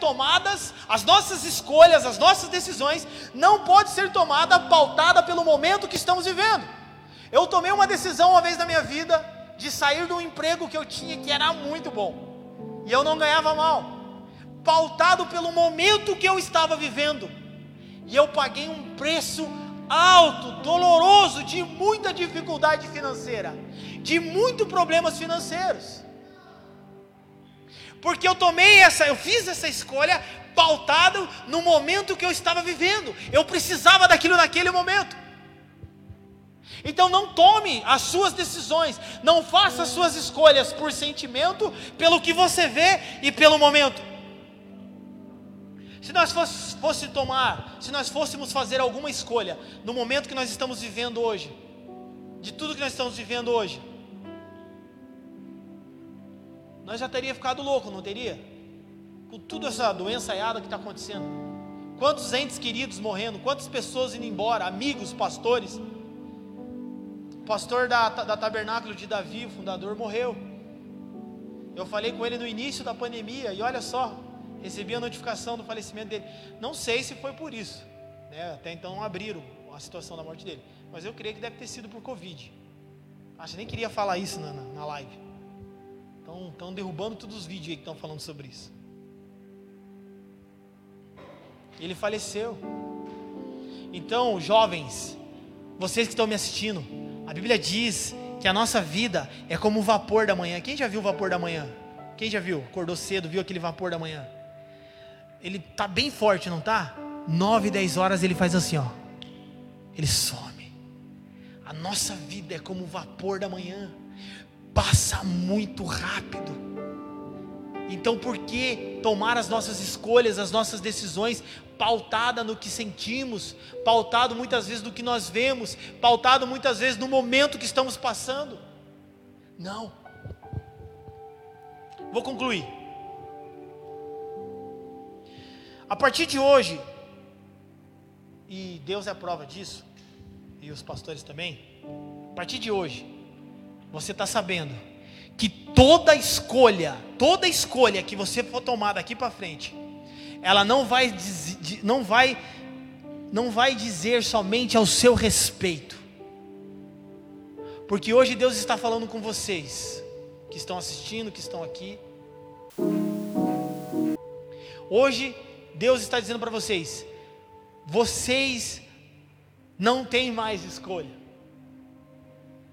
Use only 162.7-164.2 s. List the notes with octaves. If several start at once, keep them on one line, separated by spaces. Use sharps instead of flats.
F3 G#3 D#4
D3 F#3 B3 D#4
D#3 A#3 D#4